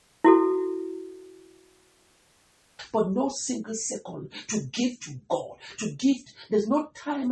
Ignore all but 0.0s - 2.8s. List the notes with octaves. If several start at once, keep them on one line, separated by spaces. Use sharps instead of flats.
E4 F#4 A4